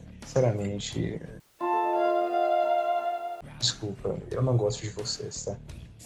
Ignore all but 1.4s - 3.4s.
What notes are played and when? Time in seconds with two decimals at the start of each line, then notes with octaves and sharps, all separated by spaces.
1.61 F4 A5
1.73 A4
1.83 D#5
1.95 C#5 F5
2.04 C5
2.21 D#5
2.30 F5 F#5
2.63 A#5
2.98 A5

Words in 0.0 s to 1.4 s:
sinceramente,